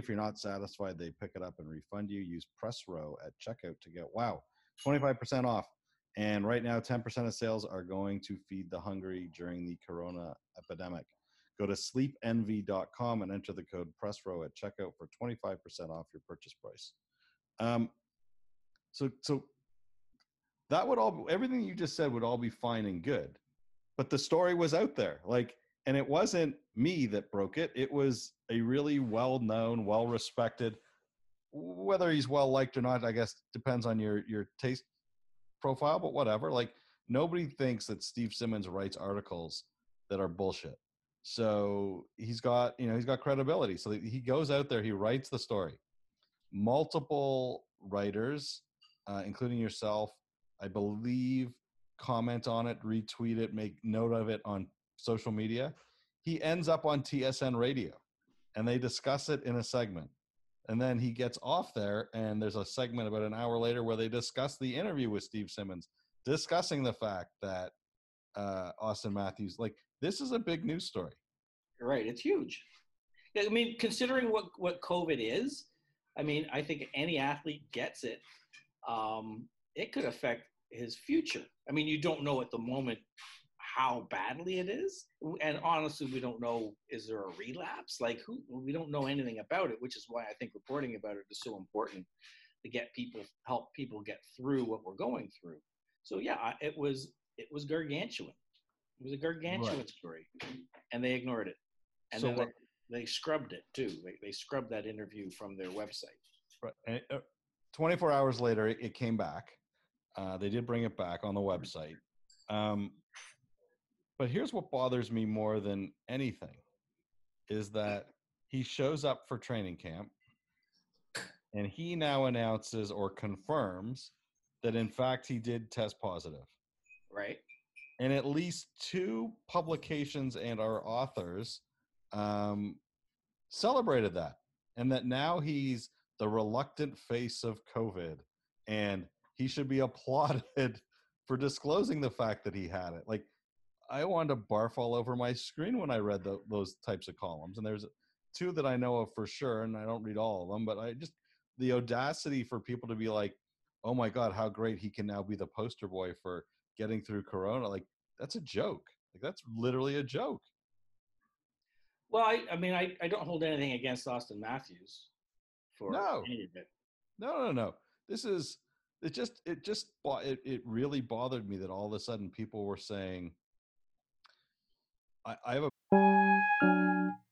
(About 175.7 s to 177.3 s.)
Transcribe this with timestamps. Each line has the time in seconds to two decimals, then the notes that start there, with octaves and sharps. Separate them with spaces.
175.92 G3 G#5
176.60 F#3 D4 F6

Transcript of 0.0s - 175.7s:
If you're not satisfied, they pick it up and refund you. Use Press Row at checkout to get wow, 25% off. And right now, 10% of sales are going to feed the hungry during the corona epidemic. Go to sleepenvy.com and enter the code PRESSROW at checkout for 25% off your purchase price. Um, so, so that would all, everything you just said would all be fine and good. But the story was out there. Like, and it wasn't me that broke it. It was a really well known, well respected, whether he's well liked or not, I guess depends on your, your taste profile, but whatever. Like nobody thinks that Steve Simmons writes articles that are bullshit. So he's got, you know, he's got credibility. So he goes out there, he writes the story. Multiple writers, uh, including yourself, I believe, comment on it, retweet it, make note of it on social media. He ends up on TSN radio and they discuss it in a segment. And then he gets off there, and there's a segment about an hour later where they discuss the interview with Steve Simmons discussing the fact that uh, Auston Matthews, like this is a big news story. Right, it's huge. I mean, considering what what COVID is, I mean, I think any athlete gets it. Um, it could affect his future. I mean, you don't know at the moment how badly it is, and honestly, we don't know is there a relapse? Like, who? We don't know anything about it, which is why I think reporting about it is so important to get people help people get through what we're going through. So yeah, it was it was gargantuan. It was a gargantuan right. story, and they ignored it, and so then they, they, scrubbed it too. They, they scrubbed that interview from their website. Right. And, uh, 24 hours later, it, it came back. Uh, they did bring it back on the website. Um, but here's what bothers me more than anything is that he shows up for training camp and he now announces or confirms that in fact he did test positive. Right. And at least two publications and our authors um, celebrated that. And that now he's the reluctant face of COVID. And he should be applauded for disclosing the fact that he had it. Like, I wanted to barf all over my screen when I read the, those types of columns. And there's two that I know of for sure, and I don't read all of them, but I just, the audacity for people to be like, oh my God, how great he can now be the poster boy for getting through Corona. Like, that's a joke. Like, that's literally a joke. Well, I, I mean, I, I don't hold anything against Auston Matthews for no. any of it. No, no, no. This is it. Just it just it it really bothered me that all of a sudden people were saying, I, I have a